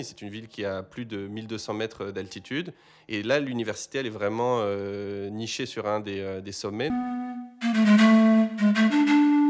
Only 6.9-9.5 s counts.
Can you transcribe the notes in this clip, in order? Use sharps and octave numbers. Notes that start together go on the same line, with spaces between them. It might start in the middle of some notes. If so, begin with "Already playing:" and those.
Already playing: B3
A#3
A3
G#3
A3
G#3
A3
D4
D4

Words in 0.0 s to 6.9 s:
C'est une ville qui a plus de 1200 mètres d'altitude. Et là, l'université, elle est vraiment nichée sur un des sommets.